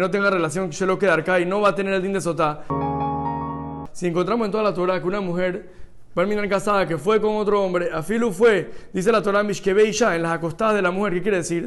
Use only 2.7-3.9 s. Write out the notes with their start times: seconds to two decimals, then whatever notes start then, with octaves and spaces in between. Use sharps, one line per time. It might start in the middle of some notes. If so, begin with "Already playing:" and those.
Already playing: D#2 C#3 A#3 C#4 A#5 C#6
2.81 G#5
3.00 G#5
3.25 A#5
3.41 C#6
3.49 A#5